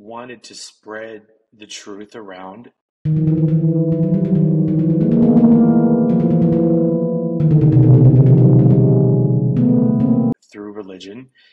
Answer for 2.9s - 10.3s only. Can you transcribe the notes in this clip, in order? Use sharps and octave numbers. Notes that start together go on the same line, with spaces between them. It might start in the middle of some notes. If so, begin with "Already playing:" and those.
D#3
F3
E3
D#3
E3
F3
F#3
G3
F#3
D#3
E3
F3
F#3
G#3 A#3
G#3 A#3
A3 B3
G#3 A#3
E3
F3
E3
E3
F3
E3
D#3
D3
C3
B2
B2
C3
C#3
D#3
F3
F#3
G#3
G3
A3 B3
A#3 C4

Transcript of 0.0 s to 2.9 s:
wanted to spread the truth around